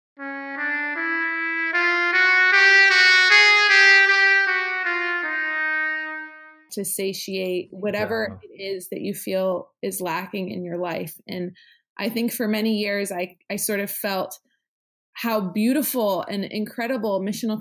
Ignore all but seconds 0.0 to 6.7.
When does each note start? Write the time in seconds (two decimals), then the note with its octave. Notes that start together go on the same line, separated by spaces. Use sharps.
0.19 C#4
0.57 D4
0.96 E4
1.74 F4
2.13 F#4
2.52 G4
2.90 F#4
3.30 G#4
3.69 G4
4.08 G4
4.47 F#4
4.85 F4
5.24 D#4